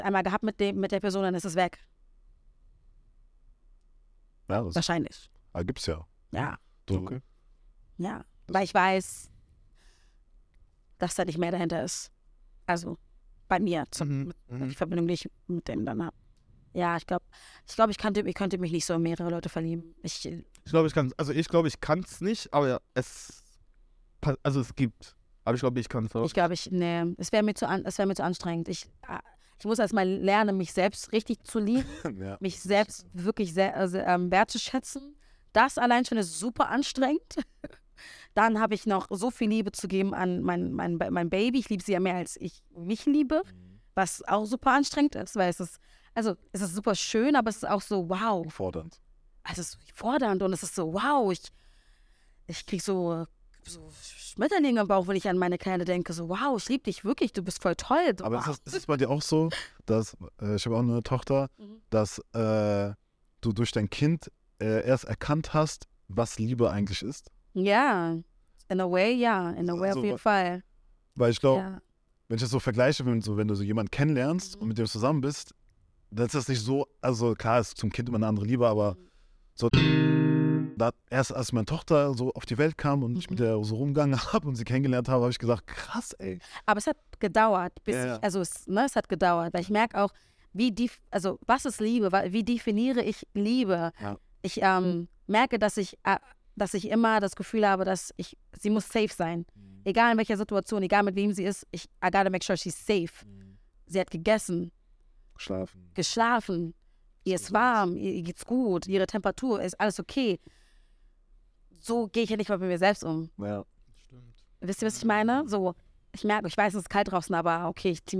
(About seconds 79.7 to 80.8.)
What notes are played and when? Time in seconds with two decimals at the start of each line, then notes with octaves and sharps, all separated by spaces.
79.73 C3 D#3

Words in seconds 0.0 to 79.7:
es einmal gehabt mit, dem, mit der Person, dann ist es weg. Ja, das Wahrscheinlich. ah, gibt's ja. Ja. So, Okay. Ja. Weil ich weiß, dass da nicht mehr dahinter ist. Also bei mir, zum, Mhm. mit, Mhm. die Verbindung, die ich mit dem dann habe. Ja, ich glaube, ich, glaub, ich, könnte, ich könnte mich nicht so in mehrere Leute verlieben. Ich, Ich glaube, ich kann Also ich glaube, ich kann es nicht, aber es also es gibt. Aber ich glaube, ich kann es auch. ich glaube, ich, nee, es wäre mir, zu an- es wär mir zu anstrengend. Ich, ah, ich muss erstmal lernen, mich selbst richtig zu lieben. ja. mich selbst wirklich sehr, also, ähm, wertzuschätzen. Das allein schon ist super anstrengend. Dann habe ich noch so viel Liebe zu geben an mein, mein, mein Baby. Ich liebe sie ja mehr, als ich mich liebe, was auch super anstrengend ist, weil es ist, also es ist super schön, aber es ist auch so, wow, fordernd. Also es ist fordernd und es ist so, wow, ich, ich kriege so, so Schmetterlinge im Bauch, wenn ich an meine Kleine denke, so, wow, ich liebe dich wirklich, du bist voll toll. So, Aber wow. ist, das, ist es bei dir auch so, dass, äh, ich habe auch eine Tochter, Mhm. dass äh, du durch dein Kind äh, erst erkannt hast, was Liebe eigentlich ist? ja, in a way, ja, in a way Also, auf jeden Fall. Weil ich glaube, Ja. wenn ich das so vergleiche, wenn, so, wenn du so jemanden kennenlernst Mhm. und mit dem zusammen bist, dann ist das nicht so, also klar ist zum Kind immer eine andere Liebe, aber Mhm. So